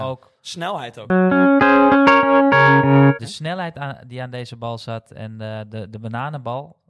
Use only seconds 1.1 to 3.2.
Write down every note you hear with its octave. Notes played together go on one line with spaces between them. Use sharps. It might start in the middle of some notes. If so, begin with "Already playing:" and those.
Already playing: F#3
C#4
C#4 G#4 C5
C#4
A#4 C#5
C#4
C#3 A#4 C#5
C#3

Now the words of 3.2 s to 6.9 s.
de hè? snelheid aan, die aan deze bal zat en de, de, de bananenbal.